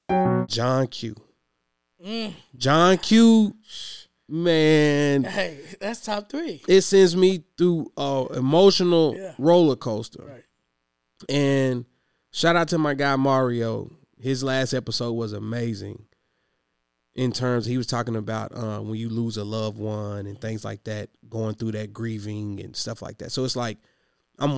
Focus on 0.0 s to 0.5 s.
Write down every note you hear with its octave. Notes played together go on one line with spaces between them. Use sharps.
F#3 G5
B2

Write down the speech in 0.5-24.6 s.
John Q. Mm. John Q, man, Hey, that's top three. it sends me through a emotional Yeah. roller coaster. Right. And shout out to my guy Mario. His last episode was amazing. In terms, he was talking about uh, when you lose a loved one and things like that, going through that grieving and stuff like that. So it's like I'm